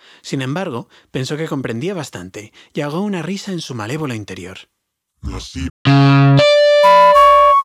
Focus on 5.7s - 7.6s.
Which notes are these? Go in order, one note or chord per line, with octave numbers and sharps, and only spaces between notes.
C#3
D5
B5
C#6